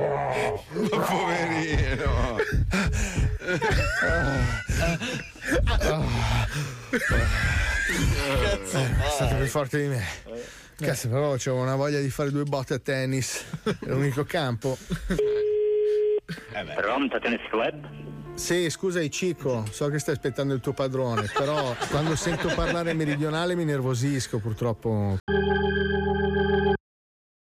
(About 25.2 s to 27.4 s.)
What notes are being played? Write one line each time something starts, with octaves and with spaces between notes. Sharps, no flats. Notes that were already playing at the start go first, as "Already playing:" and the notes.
D#2 G3 G4 G#4 G#5 G6